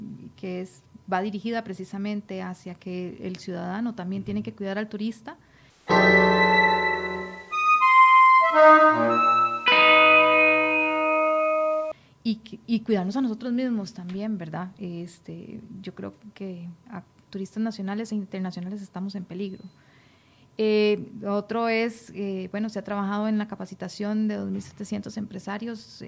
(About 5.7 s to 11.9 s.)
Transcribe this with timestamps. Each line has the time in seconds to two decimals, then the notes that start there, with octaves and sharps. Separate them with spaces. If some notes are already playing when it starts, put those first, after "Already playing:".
5.90 E2 F#3 D#4 G4 A4 A5 C6 B6
7.52 D#6
7.82 C6
8.42 E5
8.54 D#4
8.91 A#2
9.10 E6
9.68 D#4 B4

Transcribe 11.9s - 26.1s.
y, y cuidarnos a nosotros mismos también, ¿verdad? Este, yo creo que a turistas nacionales e internacionales estamos en peligro. Eh, otro es, eh, bueno, se ha trabajado en la capacitación de 2.700 empresarios, eh,